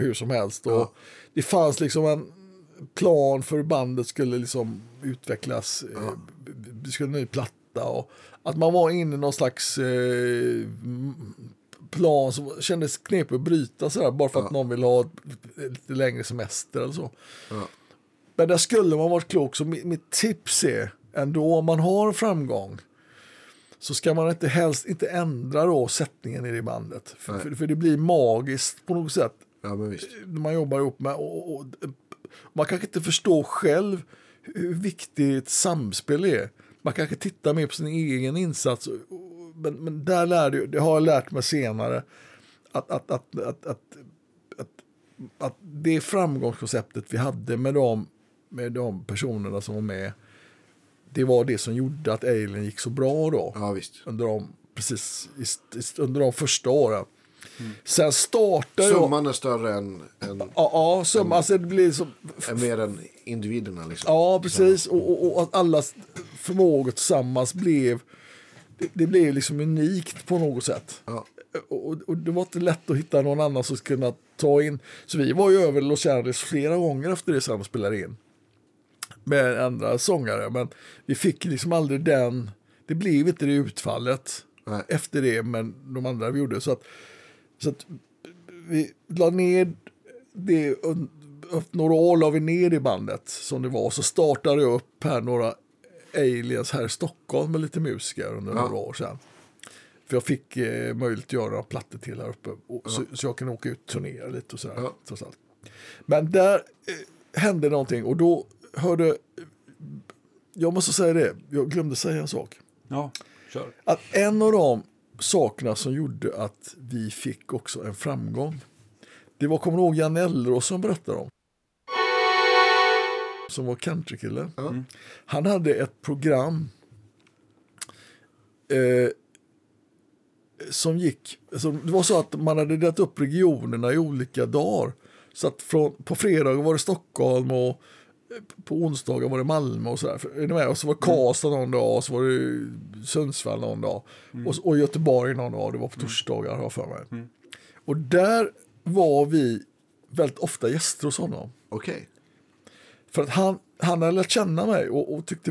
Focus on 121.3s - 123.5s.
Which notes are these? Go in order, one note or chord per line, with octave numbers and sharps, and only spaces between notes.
F#4 G4 A4 B4 C#6